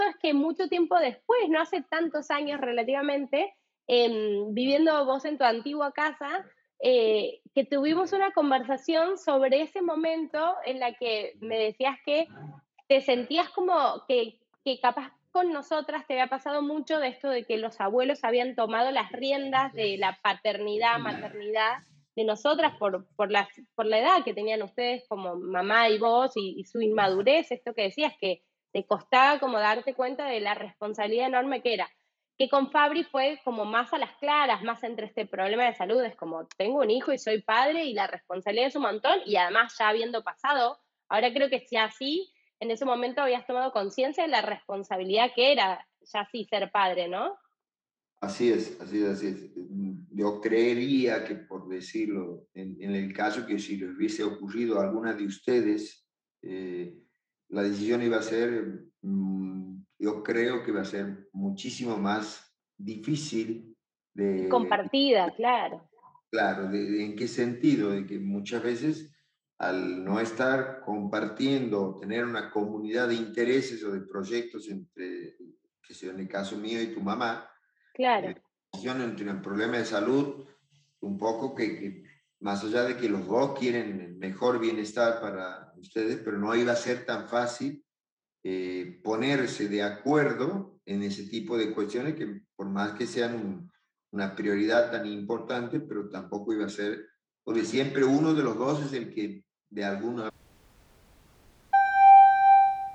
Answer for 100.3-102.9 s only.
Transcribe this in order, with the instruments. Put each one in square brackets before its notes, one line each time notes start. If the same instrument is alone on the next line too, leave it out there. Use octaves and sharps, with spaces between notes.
[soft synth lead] G5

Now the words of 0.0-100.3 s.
es que mucho tiempo después, no hace tantos años relativamente, em, viviendo vos en tu antigua casa, eh, que tuvimos una conversación sobre ese momento en la que me decías que te sentías como que, que capaz con nosotras te había pasado mucho de esto de que los abuelos habían tomado las riendas de la paternidad, maternidad de nosotras por, por, la, por la edad que tenían ustedes como mamá y vos y, su inmadurez, esto que decías, que te costaba como darte cuenta de la responsabilidad enorme que era. Que con Fabri fue como más a las claras, más entre este problema de salud, es como tengo un hijo y soy padre y la responsabilidad es un montón y además ya habiendo pasado, ahora creo que si así, en ese momento habías tomado conciencia de la responsabilidad que era ya sí ser padre, ¿no? Así es, así es, así es. Yo creería que, por decirlo, en, el caso que si le hubiese ocurrido a alguna de ustedes, eh, la decisión iba a ser, mm, yo creo que va a ser muchísimo más difícil de... Compartida, claro. Claro, ¿en qué sentido? De que muchas veces al no estar compartiendo, tener una comunidad de intereses o de proyectos entre, que sea en el caso mío y tu mamá, Claro. Entre un problema de salud, un poco que, más allá de que los dos quieren mejor bienestar para ustedes, pero no iba a ser tan fácil eh, ponerse de acuerdo en ese tipo de cuestiones que por más que sean una prioridad tan importante, pero tampoco iba a ser, porque siempre uno de los dos es el que de alguna